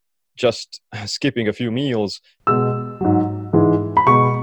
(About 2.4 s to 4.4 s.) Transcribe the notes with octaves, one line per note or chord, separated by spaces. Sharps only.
B2 G#3 E6
G#2 F#3
G#2 E3 G#3
B5
B2 G#3 C#6